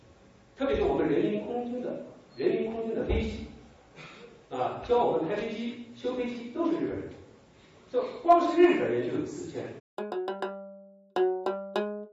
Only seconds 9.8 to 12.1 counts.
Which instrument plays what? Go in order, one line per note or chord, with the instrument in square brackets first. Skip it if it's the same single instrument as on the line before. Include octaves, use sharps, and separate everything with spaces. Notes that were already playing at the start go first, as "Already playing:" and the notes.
[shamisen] G#3
F#3
G3
G3
F#3
G3
G#3